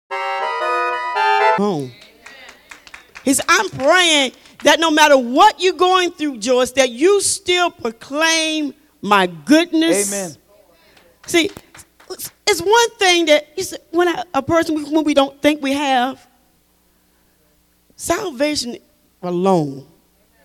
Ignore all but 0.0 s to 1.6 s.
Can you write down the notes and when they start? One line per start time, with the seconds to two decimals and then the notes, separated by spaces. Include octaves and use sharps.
0.11 G4 C#5 A#5 C6 E6
0.41 A#4 D#5 B5
0.60 F4 B4 D#5 D#6
0.92 D#5 B5
1.15 G#4 G5 A5 F6
1.40 A4 B4 E5 A5 C6 E6